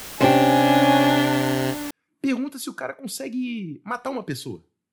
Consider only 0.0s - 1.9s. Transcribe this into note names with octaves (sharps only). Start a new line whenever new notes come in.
C3 C#4 D4 G4 C5 G#5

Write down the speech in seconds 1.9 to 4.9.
pergunta se o cara consegue matar uma pessoa.